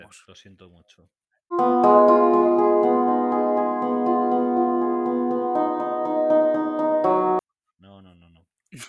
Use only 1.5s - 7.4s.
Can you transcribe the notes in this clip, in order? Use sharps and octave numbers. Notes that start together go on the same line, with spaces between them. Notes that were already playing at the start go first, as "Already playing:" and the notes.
Already playing: F4
B3
G#3
F4
G#3
G#4
B3
D#4
G#4
G#4
B3
F4
B3
F4
G#4
B3
B3
D#4
D#4
D#4
D#4
D#4
D#4
F#3